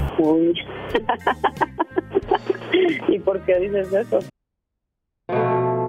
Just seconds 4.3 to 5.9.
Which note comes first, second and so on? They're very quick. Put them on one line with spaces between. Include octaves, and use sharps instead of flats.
F3 B2 A3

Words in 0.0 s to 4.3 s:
Uy. ¿Y por qué dices eso?